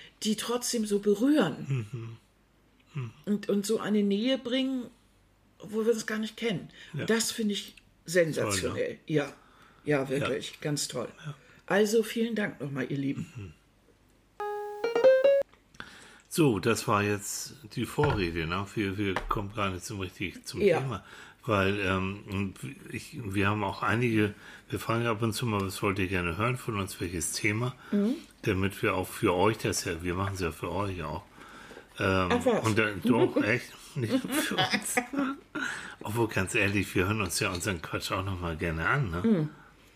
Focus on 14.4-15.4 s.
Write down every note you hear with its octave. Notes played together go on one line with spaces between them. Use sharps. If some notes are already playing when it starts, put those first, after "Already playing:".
Already playing: G#4
A#4
A#4
C5
C#5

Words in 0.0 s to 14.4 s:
die trotzdem so berühren. Und, und so eine Nähe bringen, wo wir es gar nicht kennen. Ja. Das finde ich sensationell. Ja, ja, wirklich, ganz toll. Also vielen Dank nochmal, ihr Lieben.